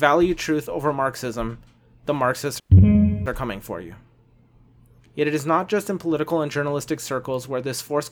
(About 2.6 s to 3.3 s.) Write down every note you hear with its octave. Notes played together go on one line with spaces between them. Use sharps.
F#2
F#3
G#3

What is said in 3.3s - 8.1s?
are coming for you. Yet it is not just in political and journalistic circles where this forced